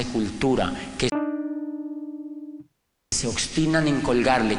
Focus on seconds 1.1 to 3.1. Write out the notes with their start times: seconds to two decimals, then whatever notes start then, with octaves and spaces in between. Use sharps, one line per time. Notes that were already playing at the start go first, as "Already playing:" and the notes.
1.12 D4 D#4